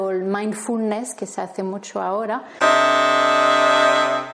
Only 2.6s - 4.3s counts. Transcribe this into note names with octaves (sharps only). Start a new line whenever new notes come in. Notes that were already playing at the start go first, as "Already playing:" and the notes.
C3 D4 A4 D#5 E5